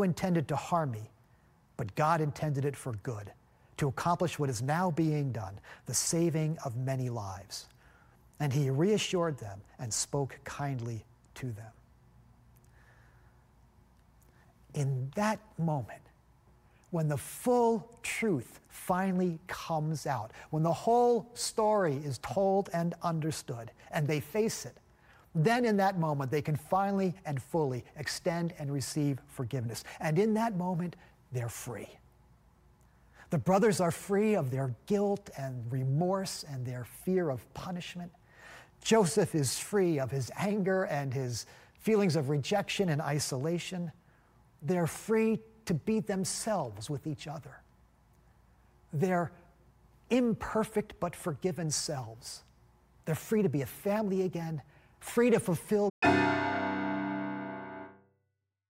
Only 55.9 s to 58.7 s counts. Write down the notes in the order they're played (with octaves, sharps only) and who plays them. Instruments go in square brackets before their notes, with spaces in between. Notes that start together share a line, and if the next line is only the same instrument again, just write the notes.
[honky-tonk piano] C2 G2 F#4 F5 A6 D#7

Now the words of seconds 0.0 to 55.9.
intended to harm me, but God intended it for good, to accomplish what is now being done, the saving of many lives. And he reassured them and spoke kindly to them. In that moment, when the full truth finally comes out, when the whole story is told and understood, and they face it, then in that moment they can finally and fully extend and receive forgiveness. And in that moment, they're free. The brothers are free of their guilt and remorse and their fear of punishment. Joseph is free of his anger and his feelings of rejection and isolation. They're free to be themselves with each other. Their imperfect but forgiven selves. They're free to be a family again, free to fulfill